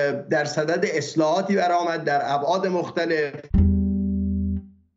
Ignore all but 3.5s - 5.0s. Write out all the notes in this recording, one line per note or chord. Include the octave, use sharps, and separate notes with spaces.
E2 G3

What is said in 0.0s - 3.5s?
در صدد اصلاحاتی برآمد در ابعاد مختلف.